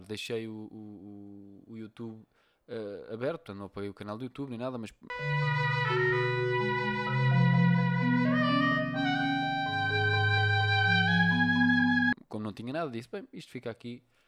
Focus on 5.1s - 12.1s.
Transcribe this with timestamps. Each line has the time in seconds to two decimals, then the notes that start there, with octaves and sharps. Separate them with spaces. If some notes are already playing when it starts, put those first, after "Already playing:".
Already playing: B4
5.19 D3
5.42 B2
5.65 B2
5.85 F#4 A4
5.98 A#4
6.12 B2 B4
6.37 F#4
6.60 G#3
6.84 G#3
7.07 C3
7.31 F3
7.54 F3
7.78 F3
8.02 B3
8.25 D#3 C#5
8.34 D#5
8.43 D5
8.49 C#4
8.61 D#5
8.72 D#3
8.95 C#4 G5
9.05 F#5
9.15 G5
9.20 C#4
9.43 D#3
9.66 G#2
9.90 G#2
10.13 G#2
10.38 G#2
10.60 G#2
10.85 F3
11.08 F3 G#5
11.31 B3
11.55 B3
11.79 B3